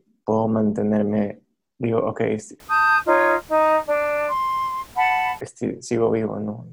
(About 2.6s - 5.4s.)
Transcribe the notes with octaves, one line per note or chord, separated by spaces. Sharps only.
A5 D#6 G6
D#4 F4 C#5
D#4
D4
C6
F#5 A5 B5